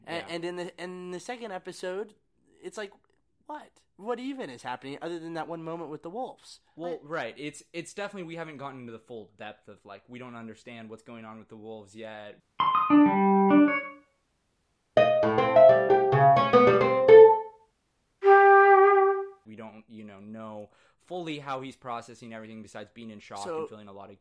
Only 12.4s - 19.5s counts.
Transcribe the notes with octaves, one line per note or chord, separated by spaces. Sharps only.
C6
D#6
D4
G3
D4
C#5
D#5
A2
C4
E5
G3
G4
C#3
C#4
B3
G3
C4
A4
G4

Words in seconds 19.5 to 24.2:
We don't you know know fully how he's processing everything besides being in shock So, and feeling a lot of